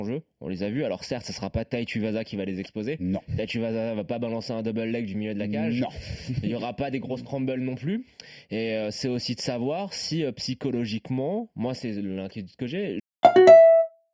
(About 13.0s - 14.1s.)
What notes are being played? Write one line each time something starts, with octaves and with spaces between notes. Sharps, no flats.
F5
F#4
E5